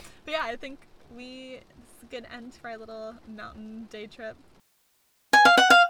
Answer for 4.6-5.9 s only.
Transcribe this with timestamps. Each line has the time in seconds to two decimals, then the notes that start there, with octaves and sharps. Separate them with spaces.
5.33 G#5
5.45 F5
5.58 F#5
5.70 F5